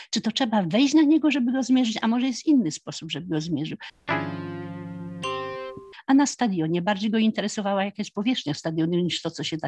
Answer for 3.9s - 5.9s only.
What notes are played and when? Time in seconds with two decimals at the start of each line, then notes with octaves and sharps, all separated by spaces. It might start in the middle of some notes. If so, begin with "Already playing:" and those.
4.09 G#2 D#3 F3 C#4 D4 E4 G#4
5.23 C4 G4 C6 F7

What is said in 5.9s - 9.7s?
A na stadionie bardziej go interesowała jaka jest powierzchnia stadionu niż to, co się na